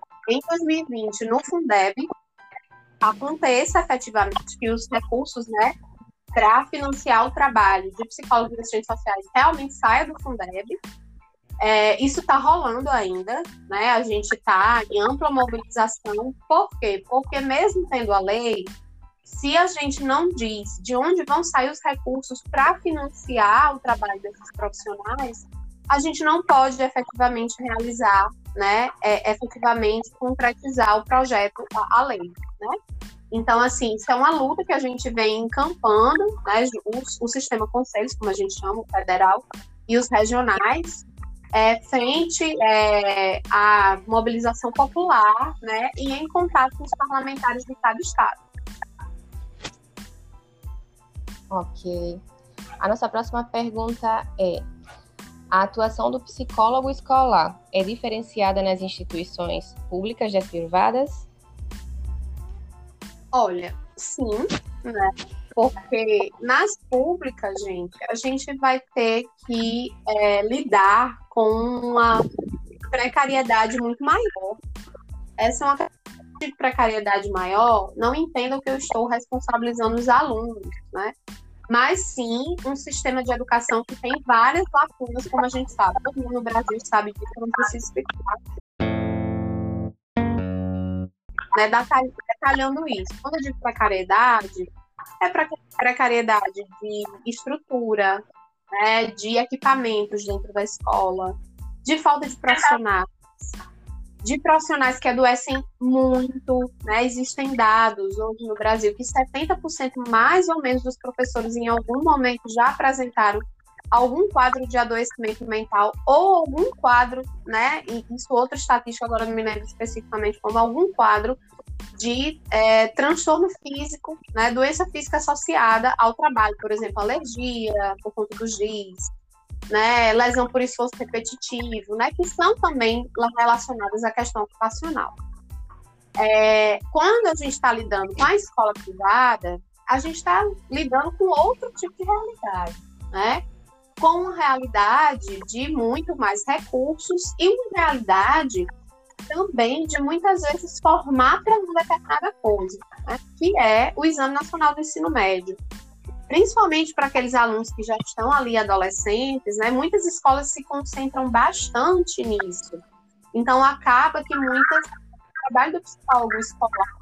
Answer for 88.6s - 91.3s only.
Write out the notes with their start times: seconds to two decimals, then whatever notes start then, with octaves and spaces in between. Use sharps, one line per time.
88.80 F2 A2
90.17 C#2 F#2 A#3
90.38 F#2